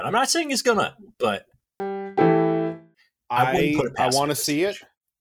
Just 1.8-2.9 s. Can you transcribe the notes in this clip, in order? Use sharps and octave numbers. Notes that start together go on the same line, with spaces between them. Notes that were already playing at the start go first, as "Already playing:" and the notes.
Already playing: G3
E3 A3 E4 G4